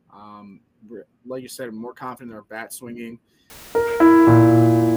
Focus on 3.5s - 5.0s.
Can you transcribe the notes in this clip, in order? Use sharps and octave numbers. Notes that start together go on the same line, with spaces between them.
A#4
E4
A#2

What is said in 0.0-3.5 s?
Um, like you said, more confident in our bat swinging.